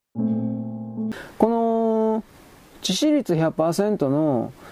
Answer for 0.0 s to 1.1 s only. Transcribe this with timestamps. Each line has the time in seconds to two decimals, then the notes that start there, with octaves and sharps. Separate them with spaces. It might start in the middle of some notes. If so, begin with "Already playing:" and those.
0.15 A#2 A3 C4
0.97 A3